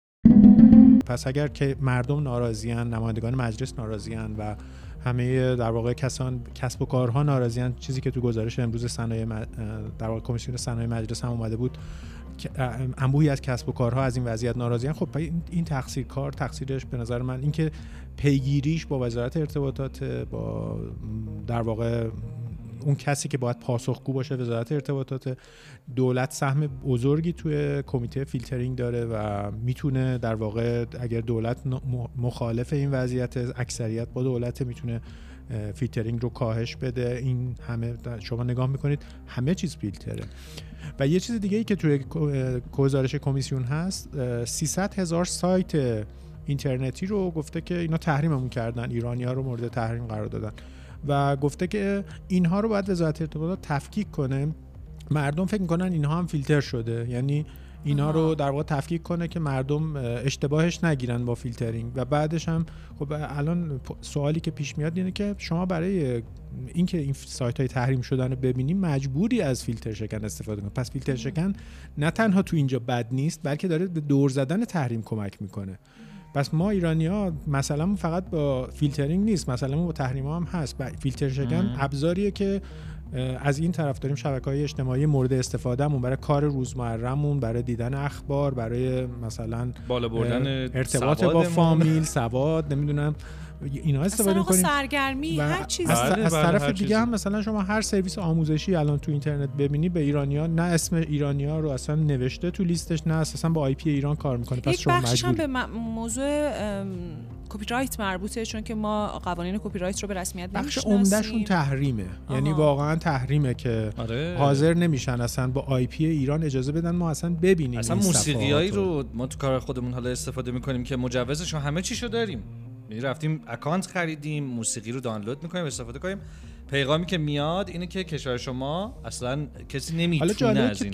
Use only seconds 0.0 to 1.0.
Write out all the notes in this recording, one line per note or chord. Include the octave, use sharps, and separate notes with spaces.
A3
G#3 B3
G#3 B3
A3 C4
A3 C4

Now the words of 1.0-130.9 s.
پس اگر که مردم ناراضیان نمایندگان مجلس ناراضیان و همه در واقع کسان کسب و کارها ناراضیان چیزی که تو گزارش امروز صنایع در واقع کمیسیون صنایع مجلس هم اومده بود انبوهی از کسب و کارها از این وضعیت ناراضیان خب این تقصیر کار تقصیرش به نظر من اینکه پیگیریش با وزارت ارتباطات با در واقع اون کسی که باید پاسخگو باشه وزارت ارتباطات دولت سهم بزرگی توی کمیته فیلترینگ داره و می‌تونه در واقع اگر دولت مخالف این وضعیت اکثریت با دولت می‌تونه فیلترینگ رو کاهش بده. این همه شما نگاه می‌کنید همه چیز فیلتره. و یه چیز دیگه ای که توی گزارش کمیسیون هست اه، 300 هزار سایت اینترنتی رو گفته که اینا تحریممون کردن ایرانی ها رو مورد تحریم قرار دادن. و گفته که اینها رو باید وزارت ارتباطات تفکیک کنه. مردم فکر می‌کنن اینها هم فیلتر شده. یعنی اینا رو در واقع تفکیک کنه که مردم اه، اشتباهش نگیرن با فیلترینگ. و بعدش هم خب الان سوالی که پیش میاد اینه که شما برای اینکه این سایت های تحریم شدن رو ببینیم مجبوری از فیلتر شکن استفاده کنید. پس فیلتر شکن نه تنها تو اینجا بد نیست بلکه داره به دور زدن تحریم کمک می‌کنه. پس ما ایرانی ها مثلا فقط با فیلترینگ نیست مثلا با تحریم هم هست. فیلتر شکن ابزاریه که از این طرف داریم شبکه های اجتماعی مورد استفادهمون برای کار روزمرهمون برای دیدن اخبار برای مثلا بالا بردن ارتباط با. فامیل سواد نمی‌دونم. اینا استفاده اصلا می‌کنیم سرگرمی و هر چیزی از, بله، از بله، طرف دیگه چیزی. هم مثلا شما هر سرویس آموزشی الان تو اینترنت ببینی به ایرانیا نه اسم ایرانیا رو اصلا نوشته تو لیستش نه اساسا با IP ایران کار می‌کنه پس شما هم به م- موضوع ام، کپی رایت مربوطه چون که ما قوانین کپی رایت رو به رسمیت بخش. عمدهشون تحریمه یعنی آها. واقعا تحریمه که آره. حاضر نمیشن اصلا با IP ایران اجازه بدن ما اصلا ببینیم اصلا موسیقیایی رو ما تو کار خودمون حالا استفاده می‌کنیم که مجوزش همه چیشو داریم یعنی رفتیم account خریدیم موسیقی رو دانلود می‌کنیم استفاده کنیم. پیغامی که میاد اینه که کشور شما اصلا کسی نمی‌تونه حالا جالبه از که این